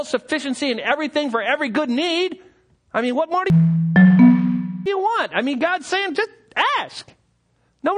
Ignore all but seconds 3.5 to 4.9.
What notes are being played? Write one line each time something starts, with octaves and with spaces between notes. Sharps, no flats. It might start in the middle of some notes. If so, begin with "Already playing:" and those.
Already playing: E3
F#3
B3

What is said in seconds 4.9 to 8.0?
you want? I mean, God's saying, just ask. No